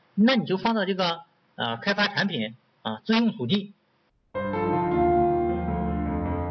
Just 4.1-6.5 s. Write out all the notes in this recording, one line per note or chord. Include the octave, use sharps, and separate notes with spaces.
G2 C5
F3 A4
D#4
D3 F4
D#2 F4
D#2
D#2
F3
D2
D3
F2
F2